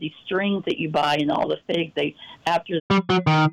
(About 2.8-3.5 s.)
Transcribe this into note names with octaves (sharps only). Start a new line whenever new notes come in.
G3
F#3
D#3